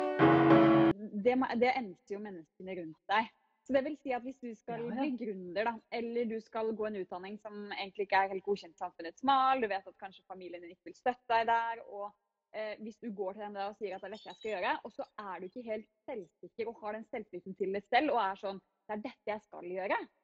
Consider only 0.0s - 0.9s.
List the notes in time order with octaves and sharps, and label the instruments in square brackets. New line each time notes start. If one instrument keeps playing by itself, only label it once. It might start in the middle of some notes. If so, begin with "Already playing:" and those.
Already playing: [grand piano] D4 F#4
F#1 E2 C#3 E3
D2 C#3 E3 C#4 E4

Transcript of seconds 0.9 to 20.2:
det, det endrer jo menneskene rundt deg. Så det vil si at Hvis du skal ja, ja. bli gründer, da, eller du skal gå en utdanning som egentlig ikke er helt godkjent samfunnets mal, du vet at kanskje familien din ikke vil støtte deg der, og eh, hvis du går til dem der og sier at det er dette jeg skal gjøre, og så er du ikke helt selvsikker og har den selvtilliten til deg selv og er sånn det er dette jeg skal gjøre,